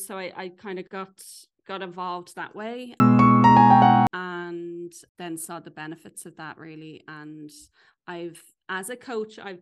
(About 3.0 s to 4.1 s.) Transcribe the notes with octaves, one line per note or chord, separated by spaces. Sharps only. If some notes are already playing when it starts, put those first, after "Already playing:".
Already playing: B2 G#3 E6
C#6
A#5
G#5
G5
F#5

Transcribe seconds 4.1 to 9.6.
and then saw the benefits of that really. And I've as a coach, I've